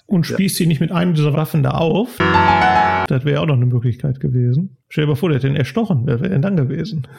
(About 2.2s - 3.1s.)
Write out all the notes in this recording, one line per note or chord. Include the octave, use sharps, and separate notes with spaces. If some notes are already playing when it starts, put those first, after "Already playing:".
Already playing: F#2 E3
A5
G#5
F#5
G#5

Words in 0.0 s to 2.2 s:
und spießt ihn nicht mit einer dieser Waffen da auf.